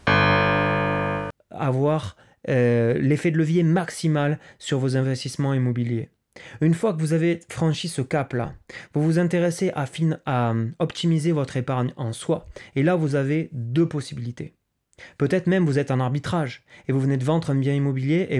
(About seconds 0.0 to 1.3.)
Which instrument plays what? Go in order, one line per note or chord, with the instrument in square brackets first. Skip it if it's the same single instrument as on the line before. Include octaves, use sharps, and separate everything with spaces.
[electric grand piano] G1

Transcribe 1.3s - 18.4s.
avoir euh, l'effet de levier maximal sur vos investissements immobiliers. Une fois que vous avez franchi ce cap-là, vous vous intéressez à, à euh, optimiser votre épargne en soi. Et là, vous avez deux possibilités. Peut-être même vous êtes en arbitrage et vous venez de vendre un bien immobilier et